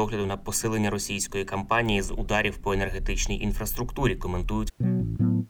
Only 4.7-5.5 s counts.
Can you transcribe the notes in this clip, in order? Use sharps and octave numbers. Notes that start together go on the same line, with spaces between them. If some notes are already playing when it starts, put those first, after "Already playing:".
B2 F#3
A1
A2 F#3 B3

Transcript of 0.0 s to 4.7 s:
огляду на посилення російської кампанії з ударів по енергетичній інфраструктурі, коментують